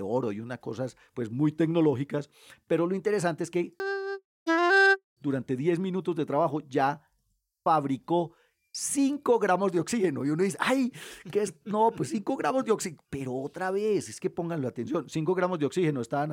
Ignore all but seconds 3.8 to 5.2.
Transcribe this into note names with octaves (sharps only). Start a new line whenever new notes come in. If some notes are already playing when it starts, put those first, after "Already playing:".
Already playing: G4
E4
F4
G4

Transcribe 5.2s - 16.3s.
durante 10 minutos de trabajo ya fabricó 5 gramos de oxígeno. Y uno dice, ay, ¿qué es? No, pues 5 gramos de oxígeno. Pero otra vez, es que pónganlo atención, 5 gramos de oxígeno, estaban